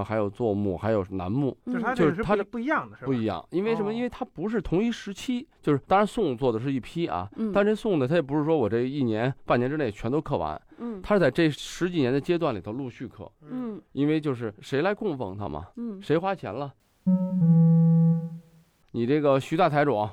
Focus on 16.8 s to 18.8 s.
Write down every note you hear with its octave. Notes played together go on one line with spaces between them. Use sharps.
F#3
E3